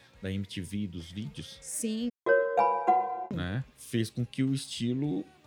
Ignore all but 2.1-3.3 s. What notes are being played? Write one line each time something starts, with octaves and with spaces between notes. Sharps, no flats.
F#4 A#4 C#5
B4 F5 G#5 B5
F#4 B4 F#5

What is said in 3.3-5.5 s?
Né? Fez com que o estilo